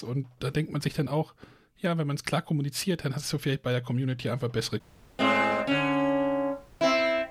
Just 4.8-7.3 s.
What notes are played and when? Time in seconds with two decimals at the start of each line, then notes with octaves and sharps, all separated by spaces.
5.19 A2 G#3 C4
5.67 D3 C#4
6.81 C4 E4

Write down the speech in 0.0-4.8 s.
Und da denkt man sich dann auch, ja, wenn man es klar kommuniziert, dann hast du vielleicht bei der Community einfach bessere